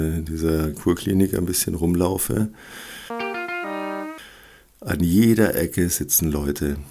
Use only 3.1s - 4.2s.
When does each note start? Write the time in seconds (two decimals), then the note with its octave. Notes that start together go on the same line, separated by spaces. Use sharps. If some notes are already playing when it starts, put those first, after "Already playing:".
Already playing: A#3
3.20 G4
3.34 F4
3.48 F4
3.64 G3 D#4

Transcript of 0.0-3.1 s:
in dieser Kurklinik ein bisschen rumlaufe?